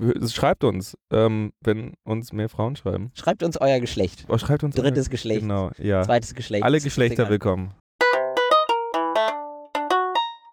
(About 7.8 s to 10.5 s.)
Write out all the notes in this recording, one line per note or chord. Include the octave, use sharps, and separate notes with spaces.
B4
C3
B4
D#5
A#4
E3
A3
D4
D4
F#4
A#5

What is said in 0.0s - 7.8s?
schreibt uns, ähm, wenn uns mehr Frauen schreiben. Schreibt uns euer Geschlecht. Oh, schreibt uns Drittes euer- Geschlecht, Genau, ja. zweites Geschlecht. Alle Geschlechter willkommen.